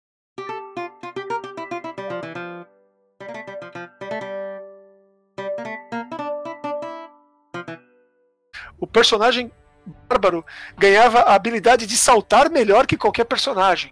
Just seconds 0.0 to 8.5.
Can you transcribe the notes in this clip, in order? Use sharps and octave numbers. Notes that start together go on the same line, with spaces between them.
G4
A4
F4
F4
G4
A#4
G4
E4
F4
E4
G3
F3
E3
F3
G3
A#3
A3
G3
F3
F3
G3
A3
G3
G3
A#3
A3
A#3
E4
D4
E4
D4
E4
F3
E3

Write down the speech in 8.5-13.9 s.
o personagem bárbaro ganhava a habilidade de saltar melhor que qualquer personagem.